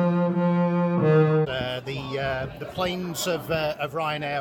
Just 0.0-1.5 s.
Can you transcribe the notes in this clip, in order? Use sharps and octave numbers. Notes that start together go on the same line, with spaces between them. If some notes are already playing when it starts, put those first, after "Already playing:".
Already playing: F3
F3
D#3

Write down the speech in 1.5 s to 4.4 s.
Uh, the uh, the planes of uh, of Ryanair.